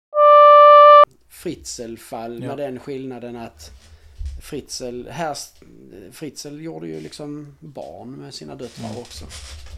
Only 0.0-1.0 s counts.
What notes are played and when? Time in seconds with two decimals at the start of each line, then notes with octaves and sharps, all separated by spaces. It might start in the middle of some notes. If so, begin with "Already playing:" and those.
0.16 D5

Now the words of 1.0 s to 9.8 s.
Fritzl-fall Ja. med den skillnaden att Fritzl, här, Fritzl gjorde ju liksom barn med sina döttrar också.